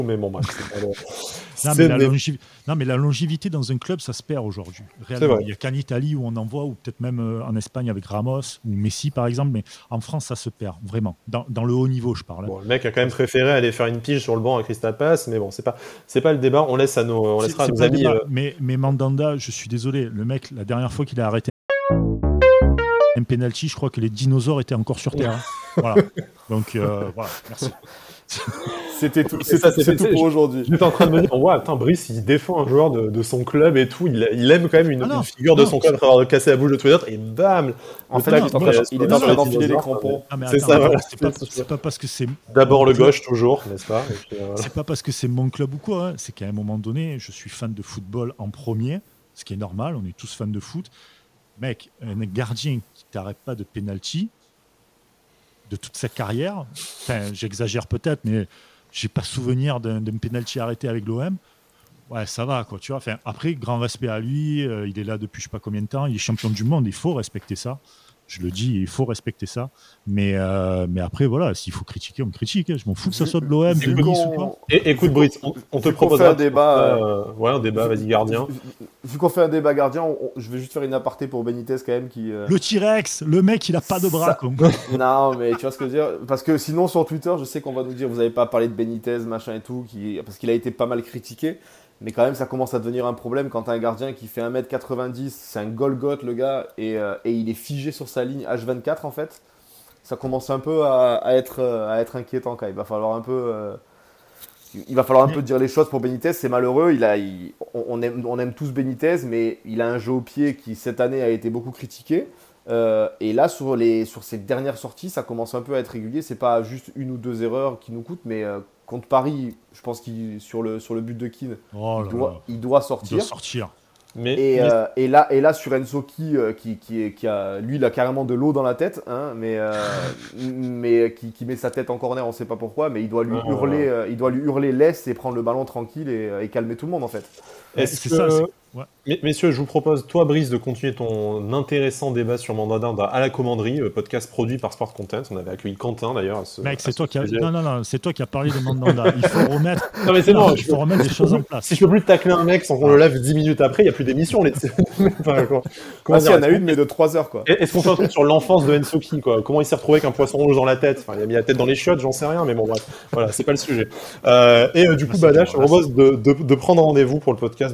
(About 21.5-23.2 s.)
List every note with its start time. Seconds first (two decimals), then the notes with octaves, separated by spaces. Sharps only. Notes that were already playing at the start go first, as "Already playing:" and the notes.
21.70 C#5
21.90 A1
22.23 D2
22.42 C5
22.61 C#2
22.78 A#4
23.00 D5